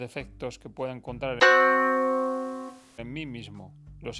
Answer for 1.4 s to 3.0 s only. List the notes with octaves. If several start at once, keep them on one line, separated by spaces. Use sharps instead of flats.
C4 F#4 F#6